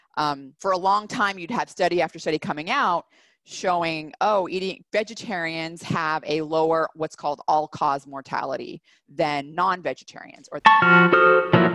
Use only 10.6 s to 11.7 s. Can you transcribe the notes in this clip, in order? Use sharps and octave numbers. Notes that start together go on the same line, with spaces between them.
A5 C#6
F3 F#4 F6
F#4 A4 C5 D#6 F6
F3 F#3 A#3 E4 F#4